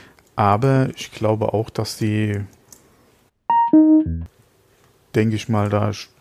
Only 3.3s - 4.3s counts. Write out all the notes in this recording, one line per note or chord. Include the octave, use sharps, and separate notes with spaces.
A#5
D#4
E2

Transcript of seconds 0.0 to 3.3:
Aber ich glaube auch, dass die,